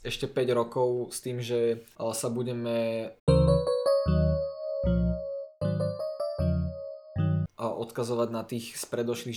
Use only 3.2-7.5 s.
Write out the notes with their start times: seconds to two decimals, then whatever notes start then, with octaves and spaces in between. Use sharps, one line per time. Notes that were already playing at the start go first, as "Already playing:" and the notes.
3.28 D2 C#3 E3 A#4 C5
3.48 B4 C#5
3.67 B4 C#5
3.86 C#5 D#5
4.06 D#2 D#3 F#3
4.84 C2 A#2 F3
5.61 G#2 D#3 F#3 C5 D5
5.80 C5 D5
5.99 C#5 D#5
6.20 D5 E5
6.38 E2 C#3 F3 C#5 D#5
7.16 G2 D#3 F#3